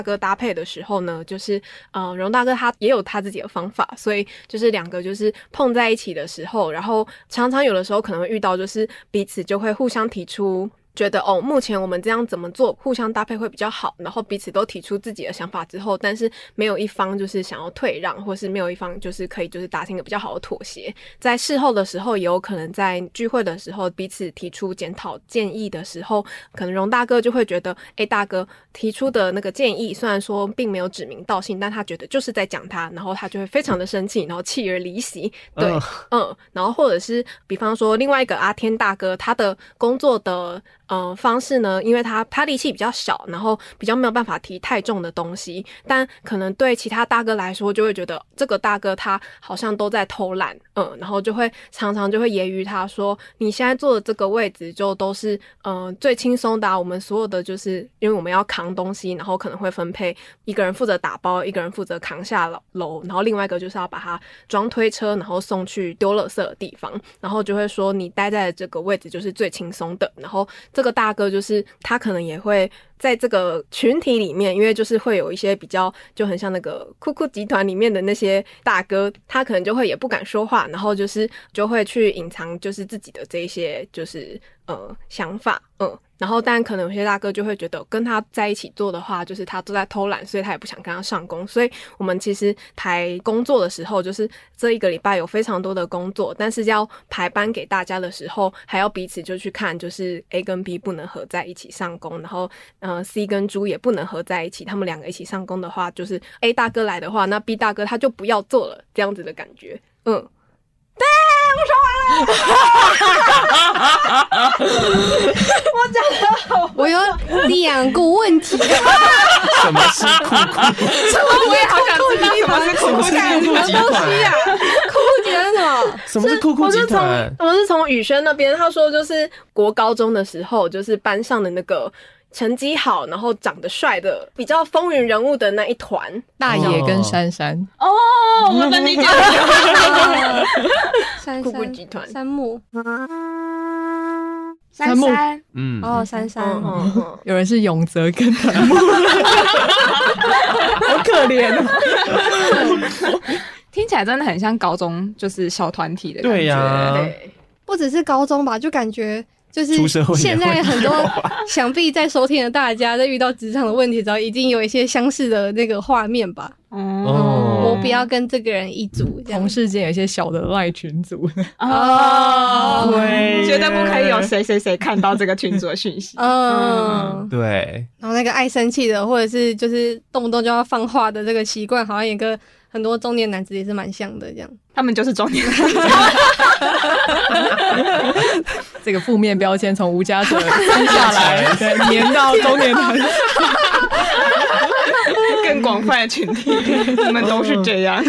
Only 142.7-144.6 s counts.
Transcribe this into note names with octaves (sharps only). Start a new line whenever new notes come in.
A#3
A#3
C4
E4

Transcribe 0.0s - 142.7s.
哥搭配的时候呢，就是呃，荣大哥他也有他自己的方法，所以就是两个就是碰在一起的时候，然后常常有的时候可能遇到，就是彼此就会互相提出。觉得哦，目前我们这样怎么做，互相搭配会比较好。然后彼此都提出自己的想法之后，但是没有一方就是想要退让，或是没有一方就是可以就是达成一个比较好的妥协。在事后的时候，也有可能在聚会的时候，彼此提出检讨建议的时候，可能荣大哥就会觉得，哎，大哥提出的那个建议虽然说并没有指名道姓，但他觉得就是在讲他，然后他就会非常的生气，然后弃而离席。对，嗯，嗯，然后或者是比方说另外一个阿天大哥，他的工作的。嗯、方式呢，因为他他力气比较小，然后比较没有办法提太重的东西，但可能对其他大哥来说，就会觉得这个大哥他好像都在偷懒，嗯，然后就会常常就会揶揄他说：“你现在坐的这个位置就都是嗯、最轻松的、我们所有的就是因为我们要扛东西，然后可能会分配一个人负责打包，一个人负责扛下楼，然后另外一个就是要把它装推车，然后送去丢垃圾的地方，然后就会说你待在这个位置就是最轻松的，然后。这个大哥就是他，可能也会在这个群体里面，因为就是会有一些比较就很像那个酷酷集团里面的那些大哥，他可能就会也不敢说话，然后就是就会去隐藏，就是自己的这一些就是呃想法，嗯。然后，但可能有些大哥就会觉得跟他在一起做的话，就是他都在偷懒，所以他也不想跟他上工。所以我们其实排工作的时候，就是这一个礼拜有非常多的工作，但是要排班给大家的时候，还要彼此就去看，就是 A 跟 B 不能合在一起上工，然后 呃 C 跟猪也不能合在一起。他们两个一起上工的话，就是 A 大哥来的话，那 B 大哥他就不要做了，这样子的感觉，嗯。对，我说完了。我讲的，我有两个问题。什么是酷酷？什么？我也好想知道什么是酷酷集团。酷酷集团是什么？什么是酷酷集团？我是从宇轩那边，他说就是国高中的时候，就是班上的那个成绩好，然后长得帅的，比较风云人物的那一团。大爷跟珊珊。哦，我跟你讲，珊酷酷集团。山木。